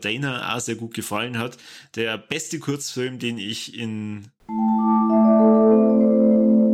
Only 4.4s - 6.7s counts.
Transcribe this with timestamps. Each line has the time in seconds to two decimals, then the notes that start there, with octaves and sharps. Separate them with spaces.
4.49 A3 E4 A5
4.58 G5
4.68 A5
4.79 A3 E4 D6
4.94 A5
5.10 A3 E4 E5
5.24 D5
5.39 A3 E4 A4
5.55 A4
5.70 A3 C4 E4 C5
5.90 D5
6.00 A3 C4 E4 C5
6.31 A3 C4 E4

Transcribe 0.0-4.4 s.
Dana auch sehr gut gefallen hat, der beste Kurzfilm, den ich in,